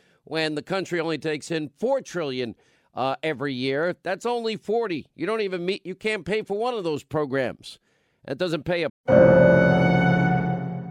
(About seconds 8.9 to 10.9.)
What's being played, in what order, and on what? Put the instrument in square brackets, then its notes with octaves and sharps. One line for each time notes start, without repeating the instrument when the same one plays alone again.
[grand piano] C2 F2 A2 [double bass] C#3 F3 [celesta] C5 D5 [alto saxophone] F#5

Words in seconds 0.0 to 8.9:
when the country only takes in 4 trillion uh, every year. That's only 40. You don't even meet you can't pay for one of those programs. It doesn't pay a